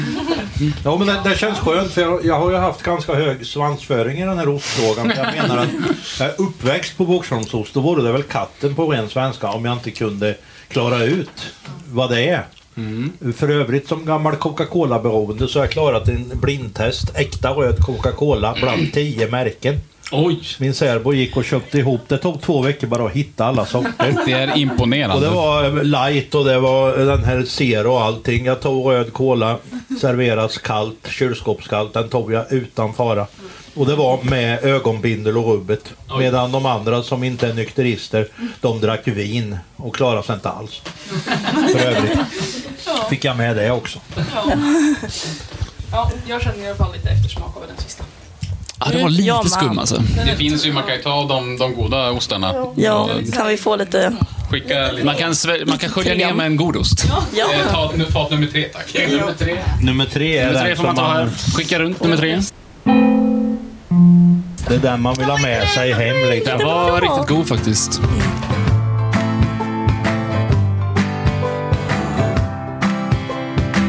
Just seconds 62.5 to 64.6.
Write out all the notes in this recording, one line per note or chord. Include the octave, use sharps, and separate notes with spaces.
A3 C4 B4 G5
F3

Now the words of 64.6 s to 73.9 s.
det är den man vill ha med sig hem. Liksom. Den var riktigt god faktiskt.